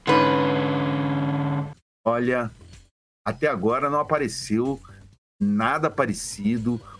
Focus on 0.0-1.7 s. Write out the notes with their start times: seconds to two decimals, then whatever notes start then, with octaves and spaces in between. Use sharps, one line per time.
0.07 G#2 D3 C#4 B4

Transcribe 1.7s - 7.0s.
olha, até agora não apareceu nada parecido